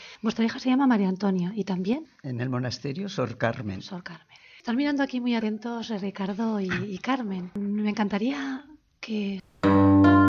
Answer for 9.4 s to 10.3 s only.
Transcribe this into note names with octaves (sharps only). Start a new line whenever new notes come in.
G2
F4